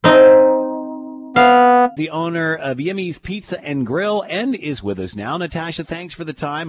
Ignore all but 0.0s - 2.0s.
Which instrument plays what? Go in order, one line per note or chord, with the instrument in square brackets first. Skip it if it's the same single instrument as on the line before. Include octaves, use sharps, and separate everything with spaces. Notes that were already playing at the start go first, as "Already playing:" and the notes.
[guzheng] C4 D#4
[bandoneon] B3 [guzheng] F5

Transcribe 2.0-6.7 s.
the owner of Yimmy's Pizza and Grill and is with us now. Natasha, thanks for the time.